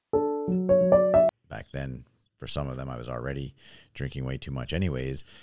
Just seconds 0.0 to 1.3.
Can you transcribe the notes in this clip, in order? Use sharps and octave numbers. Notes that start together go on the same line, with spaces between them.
D4 A4
F#3
C#5
F#3
D5
E5